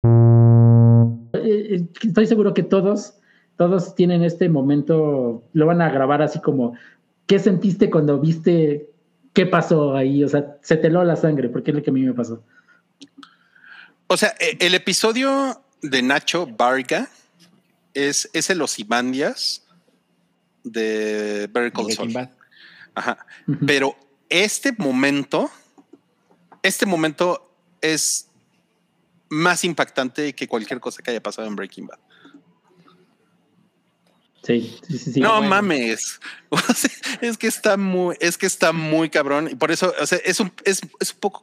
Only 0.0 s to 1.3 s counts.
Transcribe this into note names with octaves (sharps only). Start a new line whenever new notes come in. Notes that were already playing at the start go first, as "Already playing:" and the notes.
A#2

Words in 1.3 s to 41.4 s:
eh, eh, estoy seguro que todos, todos tienen este momento, lo van a grabar así como, ¿qué sentiste cuando viste qué pasó ahí? O sea, se te lo la sangre, porque es lo que a mí me pasó. O sea, e, el episodio de Nacho Varga es, es el Osimandias de Better Call Ajá. Pero este momento, este momento es más impactante que cualquier cosa que haya pasado en Breaking Bad. Sí, sí, sí. No mames. es que está muy, es que está muy cabrón. Y por eso, o sea, es un, es, es un poco